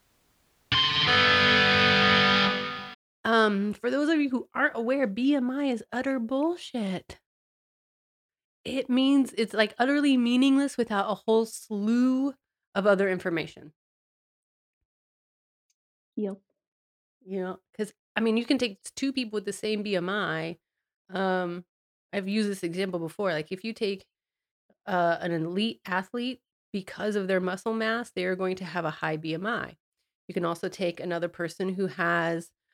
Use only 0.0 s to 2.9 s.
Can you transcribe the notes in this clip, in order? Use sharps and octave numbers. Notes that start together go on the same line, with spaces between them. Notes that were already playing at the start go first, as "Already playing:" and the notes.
D3 C6
G3 B3 A4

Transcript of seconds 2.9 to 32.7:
um, for those of you who aren't aware, BMI is utter bullshit. It means it's like utterly meaningless without a whole slew of other information. Yep. You know, because I mean, you can take two people with the same BMI. Um, I've used this example before. Like, if you take uh, an elite athlete because of their muscle mass, they are going to have a high BMI. You can also take another person who has